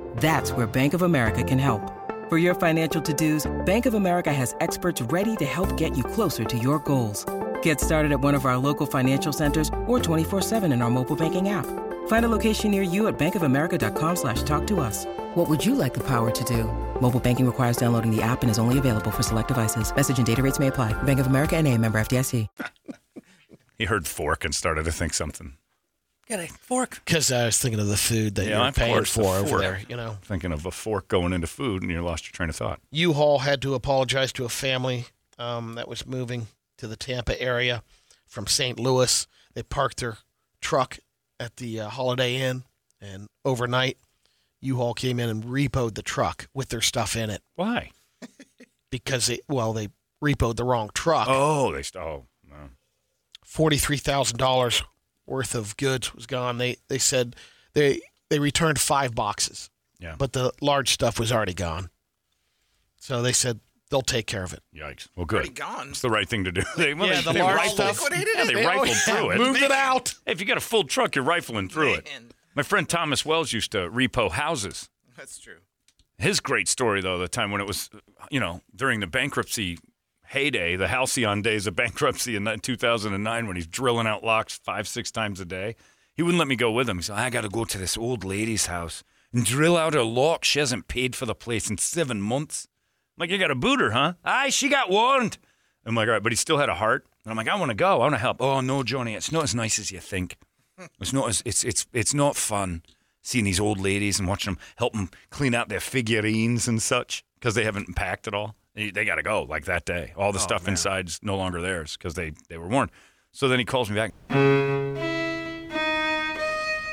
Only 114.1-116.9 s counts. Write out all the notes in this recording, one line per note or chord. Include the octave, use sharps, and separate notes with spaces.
C#3
E4
D#4
D#5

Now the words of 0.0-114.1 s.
That's where Bank of America can help. For your financial to dos, Bank of America has experts ready to help get you closer to your goals. Get started at one of our local financial centers or 24-7 in our mobile banking app. Find a location near you at bankofamerica.com slash talk to us. What would you like the power to do? Mobile banking requires downloading the app and is only available for select devices. Message and data rates may apply. Bank of America and a member FDIC. He heard fork and started to think something. Got a fork. Because I was thinking of the food that Yeah, you're paying course, the for over fork. there. You know, Thinking of a fork going into food, and you lost your train of thought. U-Haul had to apologize to a family um, that was moving to the Tampa area from St. Louis. They parked their truck at the uh, Holiday Inn, and overnight, U-Haul came in and repoed the truck with their stuff in it Why? because it well they repoed the wrong truck. Oh, they stole. oh, no. Forty-three thousand dollars worth of goods was gone. They they said they they returned five boxes, Yeah. but the large stuff was already gone. So they said they'll take care of it. Yikes. Well, good. Already gone. It's the right thing to do. They, well, Yeah, they, the they large rifled, stuff- Liquidated yeah, they They- rifled oh, yeah, through it. moved it out. Hey, if you got a full truck, you're rifling through it. My friend Thomas Wells used to repo houses. That's true. His great story, though, the time when it was, you know, during the bankruptcy heyday, the halcyon days of bankruptcy in 2009, when he's drilling out locks five, six times a day, he wouldn't let me go with him. He said, I got to go to this old lady's house and drill out her lock. She hasn't paid for the place in seven months. I'm like, you got a booter, huh? Aye, she got warned. I'm like, all right, but he still had a heart. And I'm like, I want to go. I want to help. Oh no, Johnny, it's not as nice as you think. It's not as it's it's it's not fun seeing these old ladies and watching them help them clean out their figurines and such because they haven't packed at all. They, they got to go like that day. All the stuff inside's no longer theirs because they they were warned. So then he calls me back.